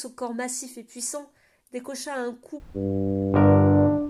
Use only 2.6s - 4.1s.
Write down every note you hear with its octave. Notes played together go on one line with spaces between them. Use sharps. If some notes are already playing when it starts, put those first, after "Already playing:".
G2
G1 D3 D4 A#4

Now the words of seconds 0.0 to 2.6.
au corps massif et puissant, décocha un coup